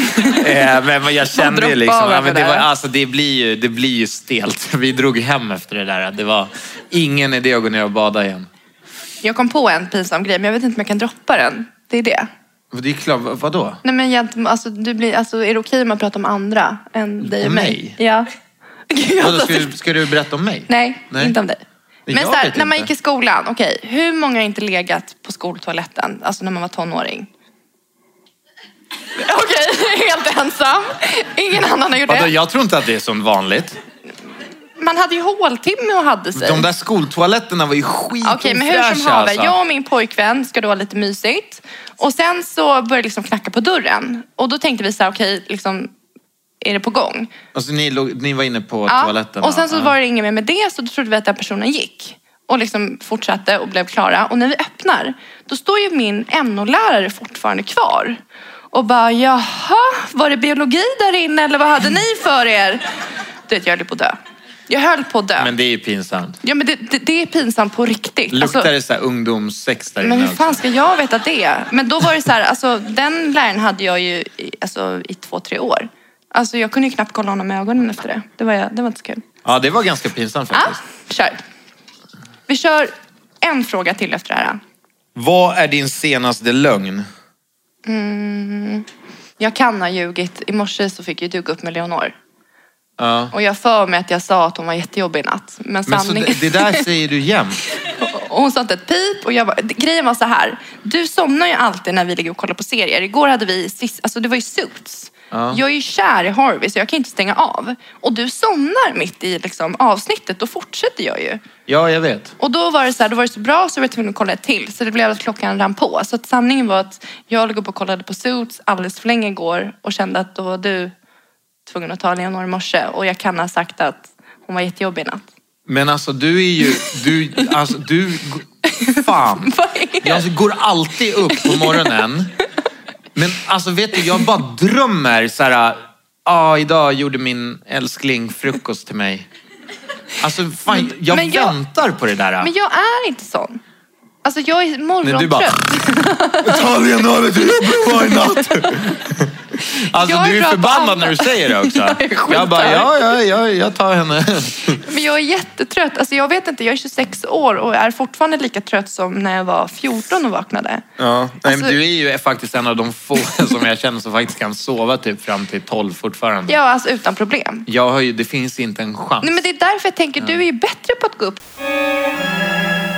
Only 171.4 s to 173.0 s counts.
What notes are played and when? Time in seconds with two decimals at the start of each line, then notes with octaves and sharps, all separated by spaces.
171.59 C#4 D4 C#5 G5 A5 D#6
172.17 F3 G3 G#5 E6 F6 G#6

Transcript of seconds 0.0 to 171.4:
eh, men jag kände ju liksom, ja, men det, var, alltså, det, blir ju, det blir ju stelt. Vi drog hem efter det där. Det var ingen idé att gå ner och bada igen. Jag kom på en pinsam grej men jag vet inte om jag kan droppa den. Det är det. Det är klart, vad- vadå? Nej men alltså, du blir, alltså, är det okej om man pratar om andra än dig och Om mig? mig? Ja. Vadå, ska, du, ska du berätta om mig? Nej, Nej. inte om dig. Men Jag så här, när man gick i skolan, okej, hur många har inte legat på skoltoaletten, alltså när man var tonåring? Okej, helt ensam. Ingen annan har gjort Vadå, det. jag tror inte att det är så vanligt. Man hade ju håltimme och hade sig. De där skoltoaletterna var ju skitofräscha Okej, men hur som haver. alltså. Jag och min pojkvän ska då ha lite mysigt. Och sen så började liksom knacka på dörren. Och då tänkte vi så här, okej, liksom, är det på gång? Alltså, ni, låg, ni var inne på Ja, toaletten? och sen så ja. var det inget mer med det, så då trodde vi att den personen gick. Och liksom fortsatte och blev klara. Och när vi öppnar, då står ju min NO-lärare fortfarande kvar. Och bara, jaha, var det biologi där inne eller vad hade ni för er? Du vet, jag höll på att dö. Jag höll på att dö. Men det är ju pinsamt. Ja, men det, det, det är pinsamt på riktigt. Luktar Alltså- det så här ungdomssex där men inne hur fan också? ska jag veta det? Men då var det så här, alltså den läraren hade jag ju i, alltså, i två, tre år. Alltså jag kunde ju knappt kolla honom i ögonen efter det. Det var, det var inte så kul. Ja, det var ganska pinsamt Ja, faktiskt. kör. Vi kör en fråga till efter det här. Vad är din senaste lögn? Jag kan ha ljugit. I morse så fick ju du gå upp med Leonor. Ja. Och jag för mig att jag sa att hon var jättejobbig i natt. Men Men så sanningen... det, det där säger du jämt. Och hon sa inte ett pip och jag bara, grejen var så här. Du somnar ju alltid när vi ligger och kollar på serier. Igår hade vi, alltså det var ju Suits. Ja. Jag är ju kär i Harvey så jag kan inte stänga av. Och du somnar mitt i liksom, avsnittet, då fortsätter jag ju. Ja, jag vet. Och då var det så här, då var det så bra så var jag tvungen att kolla ett till. Så det blev att klockan rann på. Så att sanningen var att jag låg upp och kollade på Suits alldeles för länge igår och kände att då var du tvungen att ta Leonor i morse. Och jag kan ha sagt att hon var jättejobbig i natt. Men alltså du är ju... Du, alltså du... Fan. Jag går alltid upp på morgonen. Men alltså vet du, jag bara drömmer så här... Ja, idag gjorde min älskling frukost till mig. Alltså fan, jag, men jag- väntar på det där. Men jag är inte sån. Alltså jag är Nej, du bara- morgontrött. Ta Leonardo, du jobbar kvar i natt. Alltså Jag är du är förbannad när du säger det också. Jag är jag bara, ja, ja, ja, jag tar henne. Men jag är jättetrött. Alltså jag vet inte, jag är 26 år och är fortfarande lika trött som när jag var 14 och vaknade. Ja, nej, Alltså- men du är ju faktiskt en av de få som jag känner som faktiskt kan sova typ fram till 12 fortfarande. Ja, alltså utan problem. Jag har ju, det finns inte en chans. Nej, men det är därför jag tänker, du är ju bättre på att gå upp